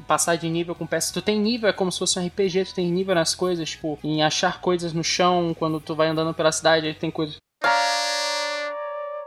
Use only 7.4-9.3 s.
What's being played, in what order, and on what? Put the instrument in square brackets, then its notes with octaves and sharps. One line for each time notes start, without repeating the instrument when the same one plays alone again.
[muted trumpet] D4 [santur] C#5 A#5 [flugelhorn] D5 [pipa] F5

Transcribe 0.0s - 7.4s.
passar de nível com pesca. Tu tem nível, é como se fosse um RPG, tu tem nível nas coisas, tipo, em achar coisas no chão, quando tu vai andando pela cidade, aí tem coisas que